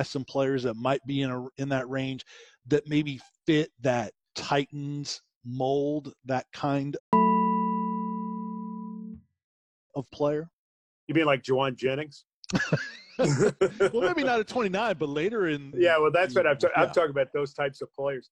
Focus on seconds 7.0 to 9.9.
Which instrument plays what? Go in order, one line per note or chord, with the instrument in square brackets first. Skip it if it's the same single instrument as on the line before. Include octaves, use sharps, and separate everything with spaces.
[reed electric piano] F#3 A3 [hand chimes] B5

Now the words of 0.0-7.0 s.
some players that might be in a, in that range that maybe fit that Titans mold, that kind